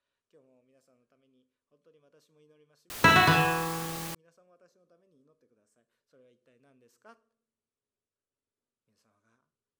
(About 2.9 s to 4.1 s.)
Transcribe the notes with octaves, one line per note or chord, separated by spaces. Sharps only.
E4
F#4
E3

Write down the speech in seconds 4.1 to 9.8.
皆さんも私のために祈ってください。それは一体何ですか？皆様が